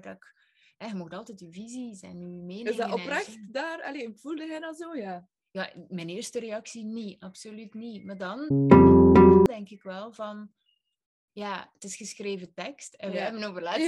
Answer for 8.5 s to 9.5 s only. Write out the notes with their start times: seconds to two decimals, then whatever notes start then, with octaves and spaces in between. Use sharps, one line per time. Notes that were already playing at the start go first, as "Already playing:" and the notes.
Already playing: C#3
8.71 F2 G3
9.15 F#3 G3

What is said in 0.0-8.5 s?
dat ik... je mag altijd je visie zijn, je mening. Is dat oprecht daar? Allee, voelde jij dat zo? Ja. Ja, mijn eerste reactie niet, absoluut niet. Maar dan